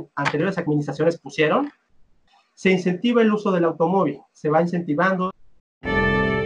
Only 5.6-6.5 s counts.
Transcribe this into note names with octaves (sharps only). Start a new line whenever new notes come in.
F1 C2 A2 C3 A4 D5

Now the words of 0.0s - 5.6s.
anteriores administraciones pusieron, se incentiva el uso del automóvil, se va incentivando,